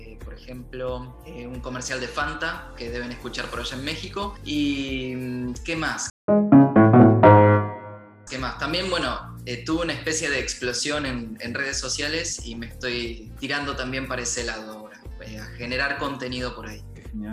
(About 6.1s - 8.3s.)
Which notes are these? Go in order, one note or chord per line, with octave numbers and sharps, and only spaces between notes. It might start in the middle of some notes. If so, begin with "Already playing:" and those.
G#3
C#3
A2
B2
A2
G#2